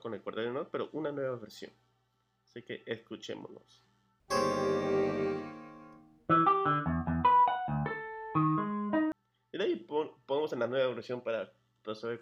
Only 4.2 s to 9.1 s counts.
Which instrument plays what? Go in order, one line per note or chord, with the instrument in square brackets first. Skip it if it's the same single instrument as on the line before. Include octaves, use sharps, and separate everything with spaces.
[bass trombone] G1 [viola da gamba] D#3 A#3 [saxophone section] G4 [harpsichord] G#4 C5 C#5
[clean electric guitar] E3
G4
D3
E2
E2
B4
F#5
D2
A4
D#3
G#3
D#4